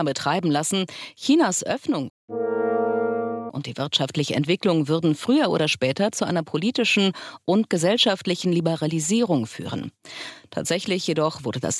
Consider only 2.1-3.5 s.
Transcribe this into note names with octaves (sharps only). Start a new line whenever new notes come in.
A2 A#3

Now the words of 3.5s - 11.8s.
und die wirtschaftliche Entwicklung würden früher oder später zu einer politischen und gesellschaftlichen Liberalisierung führen. Tatsächlich jedoch wurde das